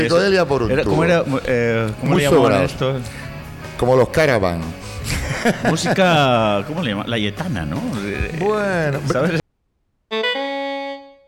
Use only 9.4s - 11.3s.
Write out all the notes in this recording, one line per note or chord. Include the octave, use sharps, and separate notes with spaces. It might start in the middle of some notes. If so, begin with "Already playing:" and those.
A3
B4
C#4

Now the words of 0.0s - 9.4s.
psicodelia por un era- tubo. ¿Cómo, era, eh, ¿cómo Muy le esto? Como los Caravan. Música, ¿cómo le llaman? La yetana, ¿no? Bueno, ¿sabes?